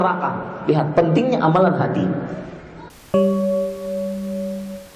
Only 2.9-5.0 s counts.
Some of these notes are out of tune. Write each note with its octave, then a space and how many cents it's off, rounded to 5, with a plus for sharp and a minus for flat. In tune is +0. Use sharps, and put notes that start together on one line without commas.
G3 +0 C#5 +20